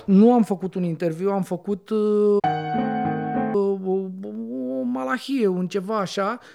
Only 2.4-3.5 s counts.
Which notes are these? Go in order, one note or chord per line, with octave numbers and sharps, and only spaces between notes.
D#3 F#5
A3 C4
D#3
A3 C4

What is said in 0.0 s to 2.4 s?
Nu am făcut un interviu, am făcut uh,